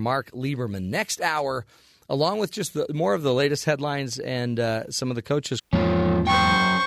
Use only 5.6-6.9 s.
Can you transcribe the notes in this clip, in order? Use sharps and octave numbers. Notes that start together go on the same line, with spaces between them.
E2 G#2 F3 A#3 C#4
F#2 C5 G5 C#6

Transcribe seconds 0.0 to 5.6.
Mark Liberman next hour, along with just the, more of the latest headlines and uh, some of the coaches'